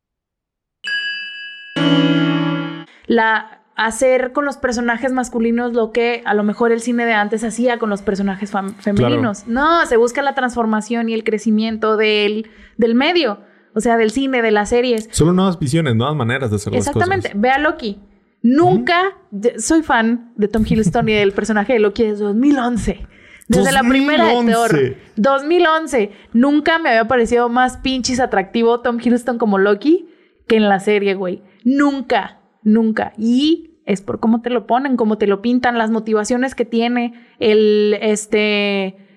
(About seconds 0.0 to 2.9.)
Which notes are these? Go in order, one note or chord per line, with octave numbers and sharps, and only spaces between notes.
G#6 E7 F#7
E3 C#4 D4 F#7 G7